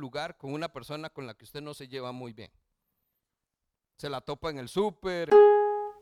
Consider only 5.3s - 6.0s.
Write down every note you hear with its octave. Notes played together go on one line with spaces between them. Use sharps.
G#4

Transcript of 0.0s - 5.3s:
lugar con una persona con la que usted no se lleva muy bien se la topa en el súper,